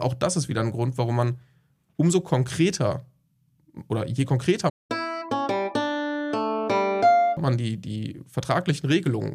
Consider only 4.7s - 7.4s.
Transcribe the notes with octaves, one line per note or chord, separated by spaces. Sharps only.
E4
C#4
G3
D4
A3
G3
F5